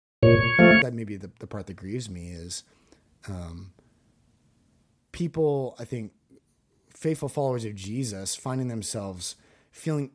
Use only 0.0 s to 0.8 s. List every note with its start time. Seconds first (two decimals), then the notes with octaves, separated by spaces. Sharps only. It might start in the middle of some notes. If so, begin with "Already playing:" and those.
0.23 A#2 C#5
0.59 F3 A3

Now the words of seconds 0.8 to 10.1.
is maybe the, the part that grieves me is, um, people I think faithful followers of Jesus finding themselves feeling